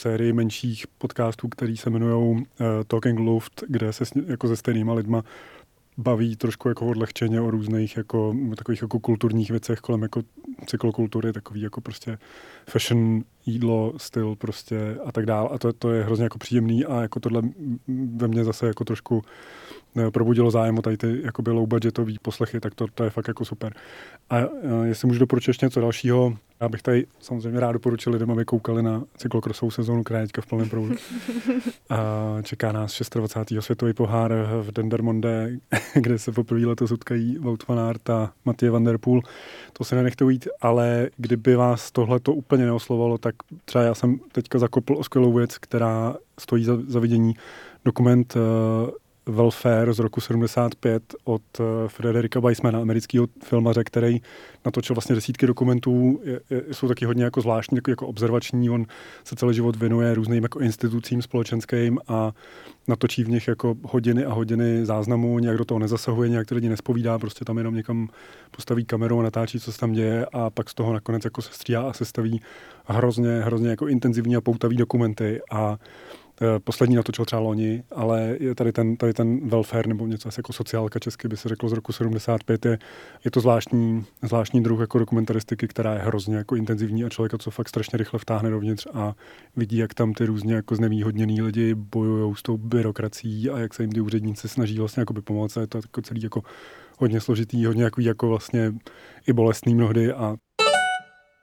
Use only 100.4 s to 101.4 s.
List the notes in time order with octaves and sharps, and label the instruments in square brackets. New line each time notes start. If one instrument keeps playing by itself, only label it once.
[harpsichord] A4
D5
F#5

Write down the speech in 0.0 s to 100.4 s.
sérii menších podcastů, který se jmenují uh, Talking Luft, kde se s, jako se stejnýma lidma baví trošku jako odlehčeně o různých jako, takových jako kulturních věcech kolem jako cyklokultury, takový jako prostě fashion, jídlo, styl prostě a tak dále. A to, to je hrozně jako příjemný a jako tohle ve mně zase jako trošku eh, probudilo zájem o tady ty jakoby low budgetový poslechy, tak to, to je fakt jako super. A, a jestli můžu doporučit ještě něco dalšího, Já bych tady samozřejmě rád doporučil lidem, aby koukali na cyklokrosovou sezónu, která je v plném proudu. A čeká nás 26. světový pohár v Dendermonde, kde se poprvé letos utkají Wout van Aert a Mathieu van der Poel. To se nenechte ujít, ale kdyby vás tohle to úplně neoslovalo, tak třeba já jsem teďka zakopl o skvělou věc, která stojí za, za vidění. Dokument uh, Welfare z roku 75 od eh, Frederika Weissmana, amerického filmaře, který natočil vlastně desítky dokumentů, jsou taky hodně jako zvláštní, jako, jako observační, on se celý život věnuje různým jako institucím společenským a natočí v nich jako hodiny a hodiny záznamů, nějak do toho nezasahuje, nějak ty lidi nespovídá, prostě tam jenom někam postaví kameru a natáčí, co se tam děje a pak z toho nakonec jako se stříhá a sestaví hrozně, hrozně jako intenzivní a poutavý dokumenty. A poslední natočil třeba loni, ale je tady ten, tady ten welfare nebo něco asi jako sociálka česky by se řeklo z roku 75. Je, je to zvláštní, zvláštní druh jako dokumentaristiky, která je hrozně jako intenzivní a člověka co fakt strašně rychle vtáhne dovnitř a vidí, jak tam ty různě jako znevýhodněný lidi bojují s tou byrokracií a jak se jim ty úředníci snaží vlastně jako by pomoct. Je to jako celý jako hodně složitý, hodně jako, jako vlastně i bolestný mnohdy a